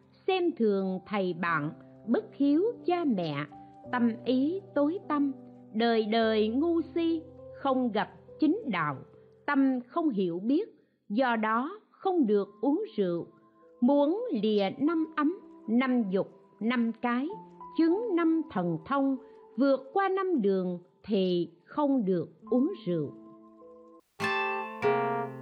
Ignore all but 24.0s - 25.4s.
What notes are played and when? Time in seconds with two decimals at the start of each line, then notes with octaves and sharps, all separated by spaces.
24.20 A3 G4 C5 A5
24.82 C3 A#3 G#4 D7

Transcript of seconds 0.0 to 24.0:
xem thường thầy bạn, bất hiếu cha mẹ, tâm ý tối tâm, đời đời ngu si, không gặp chính đạo, tâm không hiểu biết, do đó không được uống rượu. Muốn lìa năm ấm năm dục năm cái chứng năm thần thông vượt qua năm đường thì không được uống rượu